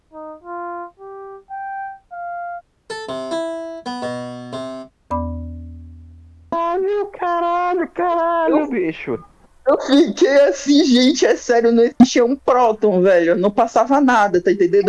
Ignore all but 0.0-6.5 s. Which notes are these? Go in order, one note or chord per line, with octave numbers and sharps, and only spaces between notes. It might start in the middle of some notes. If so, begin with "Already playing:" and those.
D#4
F4
G4
G5
F5
A4
C3
E4
B3
B2
C3
E2 B3 D5 B5 D6